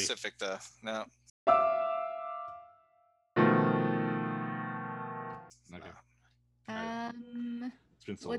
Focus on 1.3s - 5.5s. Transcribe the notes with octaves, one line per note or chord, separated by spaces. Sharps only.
E5 F5 D6 E6
B2 D#3 F3 A3 F4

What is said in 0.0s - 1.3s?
specific, though. No,